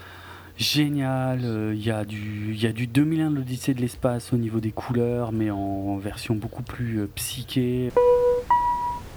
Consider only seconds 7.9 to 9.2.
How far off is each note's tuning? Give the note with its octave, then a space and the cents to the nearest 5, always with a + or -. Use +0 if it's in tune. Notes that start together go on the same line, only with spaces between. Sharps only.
B4 -15
B5 -35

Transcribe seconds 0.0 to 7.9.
génial. euh, Il y a du, y a du 2001 de l'Odyssée de l'espace au niveau des couleurs, mais en, version beaucoup plus euh, psyché.